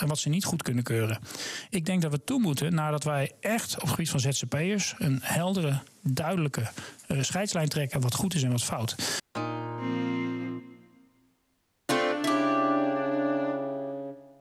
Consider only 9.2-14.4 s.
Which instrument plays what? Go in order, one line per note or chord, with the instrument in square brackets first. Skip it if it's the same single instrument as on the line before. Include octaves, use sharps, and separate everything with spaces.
[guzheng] A#2 D#4
[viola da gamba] F3 A#3 C4
[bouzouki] A3 C4 F4 [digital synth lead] D4
[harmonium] C#3 [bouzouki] E4 G4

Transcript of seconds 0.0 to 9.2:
en wat ze niet goed kunnen keuren. Ik denk dat we toe moeten nadat wij echt op het gebied van ZZP'ers een heldere duidelijke uh, scheidslijn trekken wat goed is en wat fout.